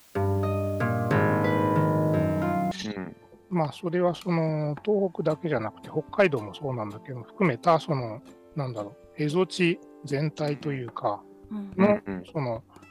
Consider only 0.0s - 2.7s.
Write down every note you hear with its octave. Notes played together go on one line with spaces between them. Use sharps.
G2
D#5
A#2
G#1
B4
D#3
F#2
F4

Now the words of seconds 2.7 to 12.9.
うん。まあ、それはその、東北だけじゃなくて、北海道もそうなんだけど、含めた、その、なんだろう、蝦夷地全体というか、うんのうんその、